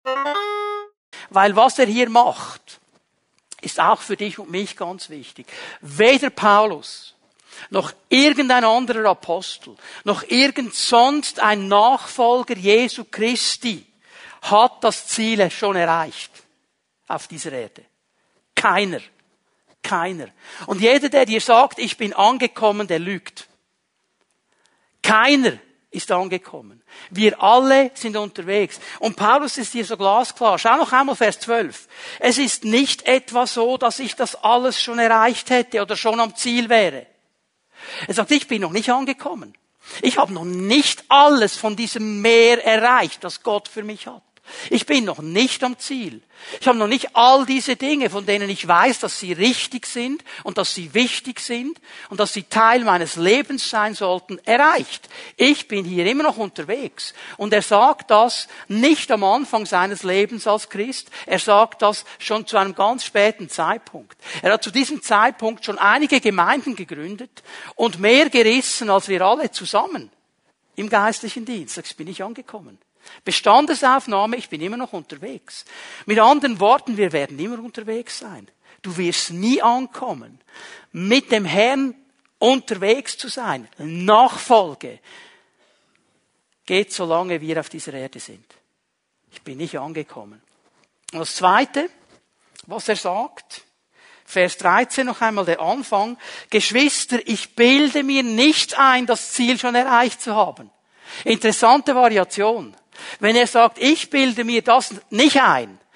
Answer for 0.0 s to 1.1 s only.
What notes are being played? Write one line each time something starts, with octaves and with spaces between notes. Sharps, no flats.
C4
C#4
D4
G#4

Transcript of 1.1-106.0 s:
weil was er hier macht, ist auch für dich und mich ganz wichtig. Weder Paulus, noch irgendein anderer Apostel, noch irgend sonst ein Nachfolger Jesu Christi hat das Ziel schon erreicht auf dieser Erde. Keiner. Keiner. Und jeder, der dir sagt, ich bin angekommen, der lügt. Keiner ist angekommen. Wir alle sind unterwegs. Und Paulus ist hier so glasklar. Schau noch einmal Vers 12. Es ist nicht etwa so, dass ich das alles schon erreicht hätte oder schon am Ziel wäre. Er sagt, ich bin noch nicht angekommen. Ich habe noch nicht alles von diesem Meer erreicht, das Gott für mich hat. Ich bin noch nicht am Ziel. Ich habe noch nicht all diese Dinge, von denen ich weiß, dass sie richtig sind und dass sie wichtig sind und dass sie Teil meines Lebens sein sollten, erreicht. Ich bin hier immer noch unterwegs. Und er sagt das nicht am Anfang seines Lebens als Christ. Er sagt das schon zu einem ganz späten Zeitpunkt. Er hat zu diesem Zeitpunkt schon einige Gemeinden gegründet und mehr gerissen als wir alle zusammen im geistlichen Dienst. Jetzt bin ich angekommen. Bestandesaufnahme, ich bin immer noch unterwegs. Mit anderen Worten, wir werden immer unterwegs sein. Du wirst nie ankommen. Mit dem Herrn unterwegs zu sein, Nachfolge, geht solange wir auf dieser Erde sind. Ich bin nicht angekommen. Und das Zweite, was er sagt, Vers 13 noch einmal der Anfang. Geschwister, ich bilde mir nicht ein, das Ziel schon erreicht zu haben. Interessante Variation. Wenn er sagt, ich bilde mir das nicht ein,